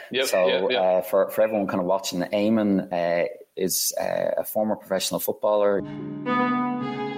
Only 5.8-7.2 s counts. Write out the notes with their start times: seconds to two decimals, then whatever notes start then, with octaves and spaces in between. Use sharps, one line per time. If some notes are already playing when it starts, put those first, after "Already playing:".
Already playing: D3 G#3
5.99 F#3
6.26 A3 B3
6.53 A3
6.79 C#3 G#4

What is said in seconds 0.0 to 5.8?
Yep, so yep, yep. Uh, for, for everyone kind of watching, Eamon uh, is uh, a former professional footballer.